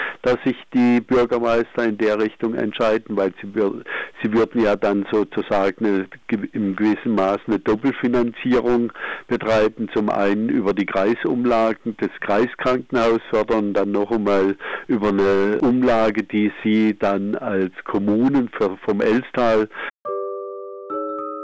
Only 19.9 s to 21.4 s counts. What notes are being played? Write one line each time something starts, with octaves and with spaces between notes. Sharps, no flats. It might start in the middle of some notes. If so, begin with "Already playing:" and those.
G4 B4 D5 D6
D#4 G#4 C#5 E6
E6
D#6